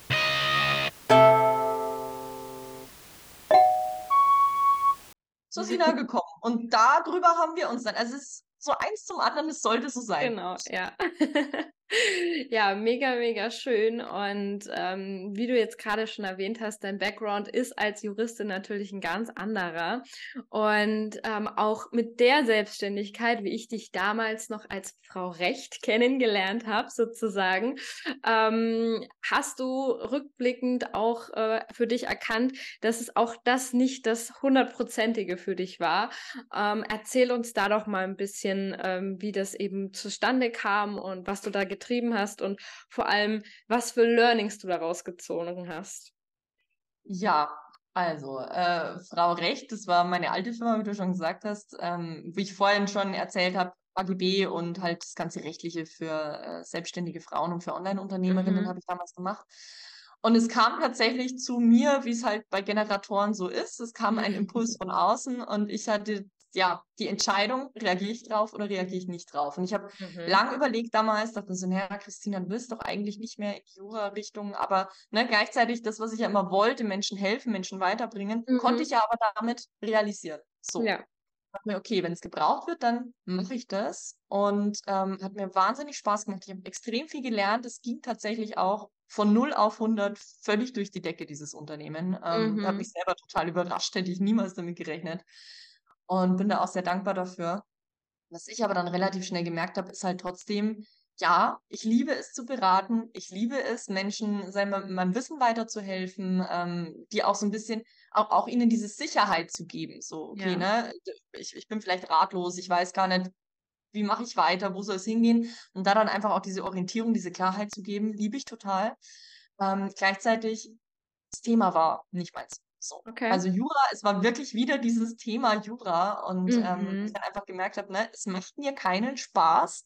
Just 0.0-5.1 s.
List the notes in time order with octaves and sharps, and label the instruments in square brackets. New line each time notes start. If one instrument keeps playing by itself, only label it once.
[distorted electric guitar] C#2 D#5
[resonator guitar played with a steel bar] C3 A4 E5
[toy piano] D#5 F#5
[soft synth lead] C#6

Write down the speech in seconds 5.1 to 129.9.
zu Sina gekommen. Und darüber haben wir uns dann, also es ist so eins zum anderen, es sollte so sein. Genau, ja. Ja, mega, mega schön. Und ähm, wie du jetzt gerade schon erwähnt hast, dein Background ist als Juristin natürlich ein ganz anderer. Und ähm, auch mit der Selbstständigkeit, wie ich dich damals noch als Frau Recht kennengelernt habe, sozusagen, ähm, hast du rückblickend auch äh, für dich erkannt, dass es auch das nicht das hundertprozentige für dich war. Ähm, erzähl uns da doch mal ein bisschen, ähm, wie das eben zustande kam und was du da getrieben hast und vor allem, was für Learnings du daraus gezogen hast. Ja, also, äh, Frau Recht, das war meine alte Firma, wie du schon gesagt hast, ähm, wie ich vorhin schon erzählt habe, AGB und halt das ganze Rechtliche für äh, selbstständige Frauen und für Online-Unternehmerinnen mhm. habe ich damals gemacht. Und es kam tatsächlich zu mir, wie es halt bei Generatoren so ist. Es kam ein Impuls von außen und ich hatte ja, die Entscheidung, reagiere ich drauf oder reagiere ich nicht drauf. Und ich habe mhm. lang überlegt damals, dachte so, naja, Christina, du willst doch eigentlich nicht mehr in die Jura-Richtung, aber ne, gleichzeitig das, was ich ja immer wollte, Menschen helfen, Menschen weiterbringen, mhm. konnte ich ja aber damit realisieren. So. Ja. Mir, okay, wenn es gebraucht wird, dann mache ich das. Und ähm, hat mir wahnsinnig Spaß gemacht. Ich habe extrem viel gelernt. Es ging tatsächlich auch von 0 auf 100 völlig durch die Decke, dieses Unternehmen. Ähm, mhm. Hat mich selber total überrascht, hätte ich niemals damit gerechnet und bin da auch sehr dankbar dafür. Was ich aber dann relativ schnell gemerkt habe, ist halt trotzdem, ja, ich liebe es zu beraten, ich liebe es, Menschen sein, meinem Wissen weiterzuhelfen, ähm, die auch so ein bisschen, auch, auch ihnen diese Sicherheit zu geben. So, okay, ja. ne, ich, ich bin vielleicht ratlos, ich weiß gar nicht, wie mache ich weiter, wo soll es hingehen? Und da dann einfach auch diese Orientierung, diese Klarheit zu geben, liebe ich total. Ähm, gleichzeitig, das Thema war nicht meins. So. Okay. Also Jura, es war wirklich wieder dieses Thema Jura und ähm, mhm. ähm, ich dann einfach gemerkt habe, ne, es macht mir keinen Spaß.